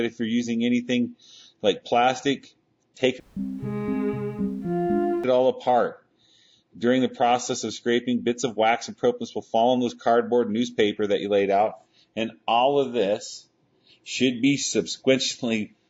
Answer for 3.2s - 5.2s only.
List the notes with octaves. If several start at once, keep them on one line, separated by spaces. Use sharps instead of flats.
G3 C4
C3 G#3
G3 C4
C3
G3 C4
F3 F4
G#3 D4